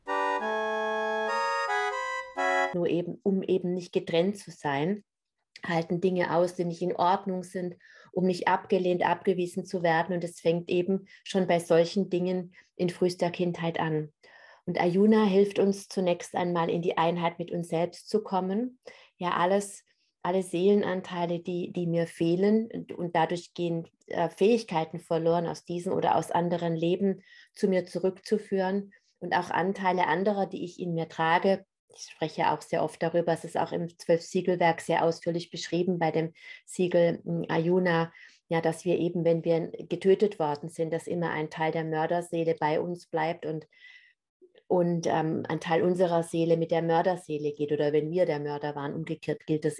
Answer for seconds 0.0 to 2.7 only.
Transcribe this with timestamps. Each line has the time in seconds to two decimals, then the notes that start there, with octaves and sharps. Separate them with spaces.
0.08 D4 G4 B4 A#5
0.41 A3 G#5
1.28 A#4 C#5 A#5 D#6
1.68 G#4 F#5 G#5 B5
1.91 C5 B5
2.37 C#4 F#4 E5 G#5 B5